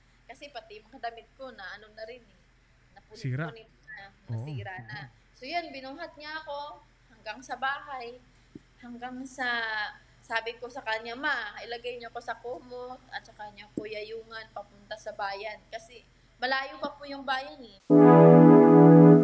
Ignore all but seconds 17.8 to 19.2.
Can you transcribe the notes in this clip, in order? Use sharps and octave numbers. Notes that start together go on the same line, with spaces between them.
E3 B3 D4 E4 G#4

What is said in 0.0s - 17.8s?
Kasi pati mga damit ko na ano na rin eh. Napunit-punit na, Oo. nasira na. So yan, binuhat niya ako hanggang sa bahay. Hanggang sa, sabi ko sa kanya, ma, ilagay niyo ko sa kumot at sa kanya kuya yungan papunta sa bayan. Kasi malayo pa po yung bayan eh.